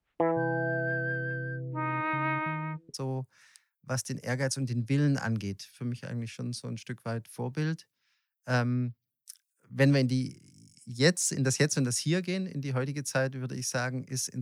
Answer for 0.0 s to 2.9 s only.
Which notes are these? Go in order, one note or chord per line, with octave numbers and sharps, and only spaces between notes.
E3 E4
C3 G6
D#4
C#3
D#3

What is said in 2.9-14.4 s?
so, was den Ehrgeiz und den Willen angeht, für mich eigentlich schon so ein Stück weit Vorbild. Ähm, wenn wir in die jetzt, in das Jetzt und das Hier gehen, in die heutige Zeit, würde ich sagen, ist in